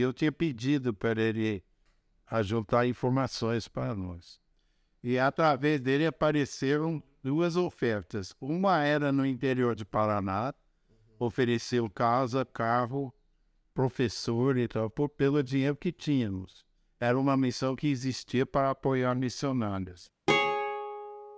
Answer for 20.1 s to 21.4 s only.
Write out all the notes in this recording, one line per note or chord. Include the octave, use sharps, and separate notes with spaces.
G#4 C#5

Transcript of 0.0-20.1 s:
eu tinha pedido para ele ajuntar informações para nós. E através dele apareceram duas ofertas. Uma era no interior de Paraná, ofereceu casa, carro, professor e tal, por, pelo dinheiro que tínhamos. Era uma missão que existia para apoiar missionários.